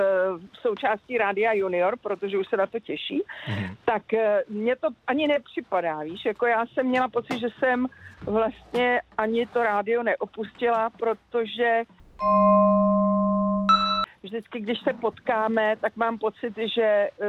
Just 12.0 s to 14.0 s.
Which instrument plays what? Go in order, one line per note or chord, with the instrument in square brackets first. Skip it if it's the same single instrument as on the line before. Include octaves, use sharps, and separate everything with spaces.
[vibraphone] G3 D#5 C6
[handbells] E6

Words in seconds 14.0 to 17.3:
vždycky, když se potkáme, tak mám pocit, že e,